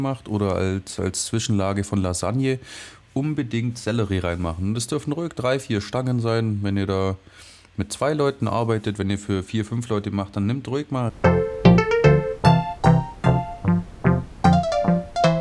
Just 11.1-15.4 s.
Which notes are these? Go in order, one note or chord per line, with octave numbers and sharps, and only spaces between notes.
F2 C3 F3 A4 C5
C2 A#2 F3 G4
A4
A#4
D2 D3 F3 A4 C5
F2 C3 E3 F5 A5
C2 C3 E3 G5 A#5
D2 C3 F3 F5 A5
G2 F3
E2 C3 F3
F2 D3 F3 G5
F5
E5
D5 F5
G2 F3
F5
E3 C5 E5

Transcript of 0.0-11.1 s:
macht oder als, als Zwischenlage von Lasagne. Unbedingt Sellerie reinmachen. Das dürfen ruhig drei, vier Stangen sein. Wenn ihr da mit zwei Leuten arbeitet, wenn ihr für vier, fünf Leute macht, dann nehmt ruhig mal